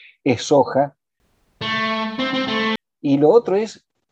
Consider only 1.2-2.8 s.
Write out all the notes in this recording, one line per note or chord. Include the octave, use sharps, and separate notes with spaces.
A3
C4
C4
A3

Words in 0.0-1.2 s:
es soja,